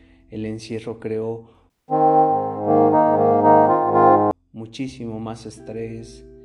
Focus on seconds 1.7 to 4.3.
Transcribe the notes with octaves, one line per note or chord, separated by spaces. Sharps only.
D#3 C4
G#2
D#3 A#3
A#3 D#4
G#2
A#3
D#3 A#3 D#4
C4 F4
G#2
C4 F4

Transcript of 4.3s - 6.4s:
muchísimo más estrés,